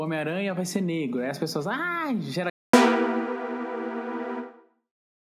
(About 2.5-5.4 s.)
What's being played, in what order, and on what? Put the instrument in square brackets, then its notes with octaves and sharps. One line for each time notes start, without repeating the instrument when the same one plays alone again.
[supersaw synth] A#3 B3 E4 G4 A#4 B4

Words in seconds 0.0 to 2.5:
Homem-Aranha vai ser negro, aí as pessoas, ah, gera